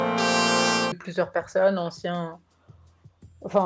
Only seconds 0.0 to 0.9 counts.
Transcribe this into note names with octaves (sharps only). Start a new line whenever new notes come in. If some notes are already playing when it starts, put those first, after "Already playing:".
Already playing: A#2 F3 A3 C4
G4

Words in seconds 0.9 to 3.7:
plusieurs personnes, anciens. Enfin,